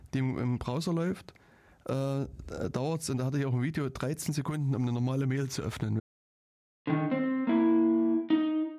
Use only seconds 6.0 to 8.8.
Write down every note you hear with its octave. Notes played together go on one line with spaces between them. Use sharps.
D3 D#3
C4
A#3 E4
D#4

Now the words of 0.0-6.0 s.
die im, im Browser läuft, äh, dauert es, und da hatte ich auch ein Video, 13 Sekunden, um eine normale Mail zu öffnen.